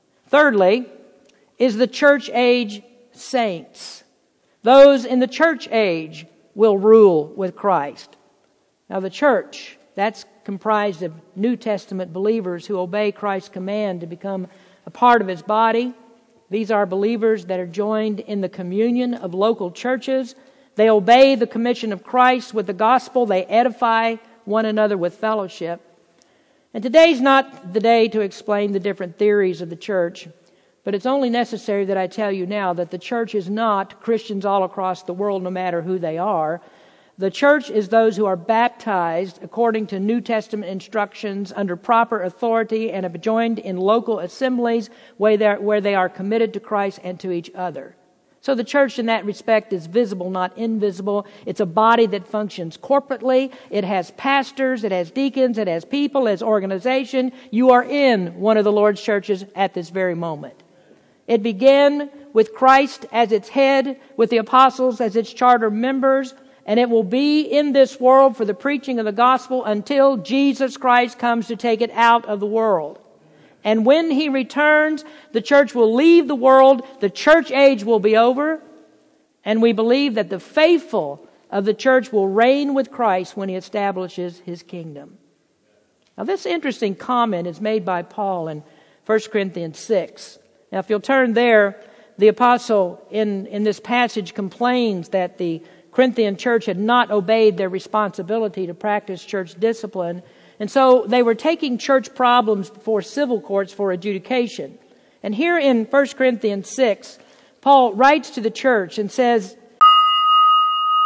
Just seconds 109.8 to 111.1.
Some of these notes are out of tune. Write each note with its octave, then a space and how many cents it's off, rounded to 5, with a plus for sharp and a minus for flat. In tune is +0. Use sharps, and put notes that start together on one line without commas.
D#6 +10